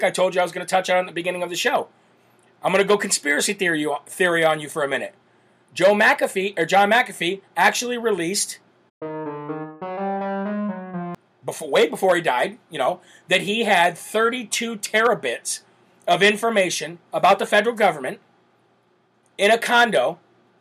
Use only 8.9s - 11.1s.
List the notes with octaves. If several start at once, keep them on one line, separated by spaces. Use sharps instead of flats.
D#3
D3
D#3
F#3
G3
G3
G#3
F#3
F3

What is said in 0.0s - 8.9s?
I told you I was going to touch on it at the beginning of the show. I'm going to go conspiracy theory theory on you for a minute. Joe McAfee or John McAfee actually released